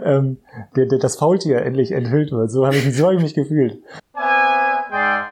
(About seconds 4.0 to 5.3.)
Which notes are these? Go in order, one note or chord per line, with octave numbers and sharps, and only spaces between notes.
B3 C4 D5 E5 G#5
G#2 G#3 G#4 D5 G5 C6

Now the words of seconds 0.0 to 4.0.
ähm, der, der, das Faultier endlich enthüllt wird. So habe ich, so hab ich mich gefühlt.